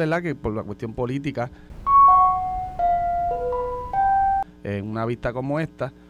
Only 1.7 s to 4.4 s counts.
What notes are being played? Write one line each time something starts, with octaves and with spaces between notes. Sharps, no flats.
C#6
F#5
F5
B4
B5
G5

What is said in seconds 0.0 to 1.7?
¿verdad?, que por la cuestión política,